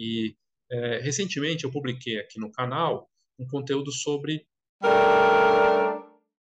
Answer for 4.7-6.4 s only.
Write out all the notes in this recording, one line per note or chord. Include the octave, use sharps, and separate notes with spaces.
G3 A3 C#4 D4 A#4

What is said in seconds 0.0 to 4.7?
E é, recentemente eu publiquei aqui no canal um conteúdo sobre